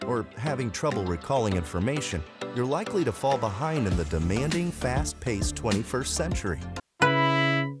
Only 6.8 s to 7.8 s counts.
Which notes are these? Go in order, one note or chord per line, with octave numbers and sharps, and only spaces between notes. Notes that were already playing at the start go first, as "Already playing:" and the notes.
C#3 E4 B4 B5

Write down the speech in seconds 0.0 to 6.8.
or having trouble recalling information, you're likely to fall behind in the demanding, fast paced 21st century.